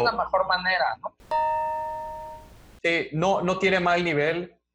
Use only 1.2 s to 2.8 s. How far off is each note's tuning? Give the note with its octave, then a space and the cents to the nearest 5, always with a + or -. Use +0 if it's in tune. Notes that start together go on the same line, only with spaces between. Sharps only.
D#5 +0 A#5 -10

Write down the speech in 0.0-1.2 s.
De una mejor manera, ¿no?